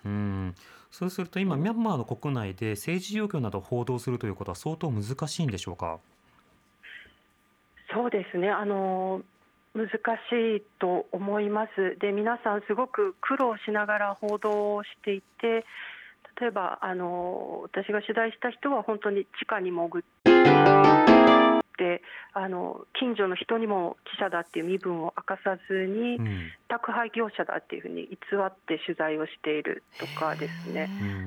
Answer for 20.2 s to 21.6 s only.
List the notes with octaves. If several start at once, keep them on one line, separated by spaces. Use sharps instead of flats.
C4 F4 G#4
D3 G3 B4 G5
G3
D#4 A4
A#3 C4 E4 G#4
D5